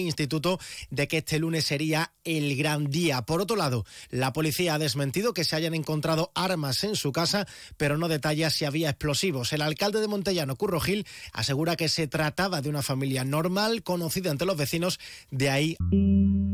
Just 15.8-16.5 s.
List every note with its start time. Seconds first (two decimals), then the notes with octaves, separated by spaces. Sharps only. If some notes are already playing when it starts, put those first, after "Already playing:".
Already playing: F2
15.92 G3